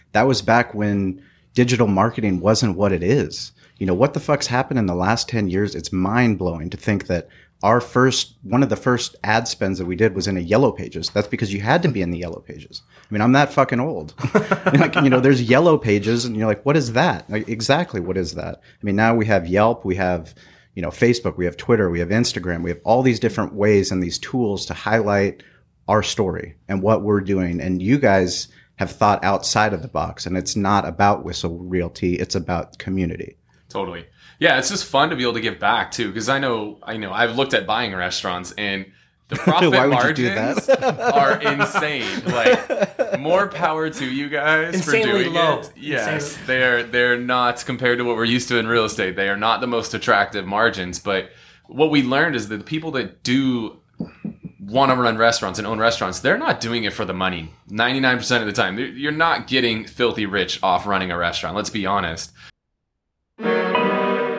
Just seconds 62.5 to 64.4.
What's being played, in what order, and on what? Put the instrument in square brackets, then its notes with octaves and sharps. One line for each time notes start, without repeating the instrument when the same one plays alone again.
[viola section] D#3 F#3 A3
[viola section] D#3 G3 B3 [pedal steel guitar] D#5 B5